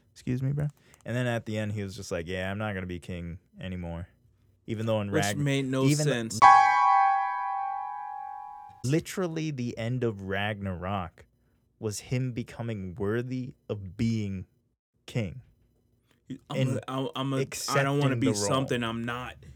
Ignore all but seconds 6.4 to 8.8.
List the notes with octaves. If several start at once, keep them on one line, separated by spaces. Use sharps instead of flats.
G5 G#5 B5 C#6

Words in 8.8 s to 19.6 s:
literally the end of Ragnarok was him becoming worthy of being king. I'm a, I'm, a, I don't want to be something I'm not.